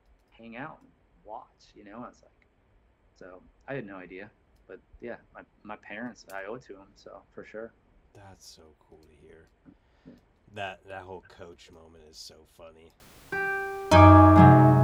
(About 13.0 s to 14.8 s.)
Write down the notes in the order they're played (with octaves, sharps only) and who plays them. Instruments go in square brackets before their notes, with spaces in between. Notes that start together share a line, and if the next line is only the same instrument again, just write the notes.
[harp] G4
[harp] F#2 G#5 D6 [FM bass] D#4
[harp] C3 F#3 G#3